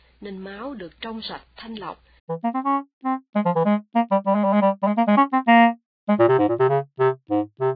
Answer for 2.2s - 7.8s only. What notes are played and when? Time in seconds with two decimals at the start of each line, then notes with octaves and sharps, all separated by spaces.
2.29 E3
2.44 A#3
2.54 C4
2.65 C#4
3.05 C4
3.35 G#3
3.45 F3
3.55 E3
3.65 G#3
3.95 A#3
4.11 G3
4.26 G3
4.35 G#3
4.44 G3
4.53 G#3
4.62 G3
4.83 G3
4.87 G#3
4.97 A#3
5.07 G#3
5.17 C#4
5.33 C4
5.48 A#3
6.09 G#3
6.19 A#2
6.28 C3
6.39 G#2
6.49 A#2
6.59 C3
6.69 C#3
7.00 C3
7.31 G#2
7.60 C3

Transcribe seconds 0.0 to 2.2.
nên máu được trong sạch, thanh lọc,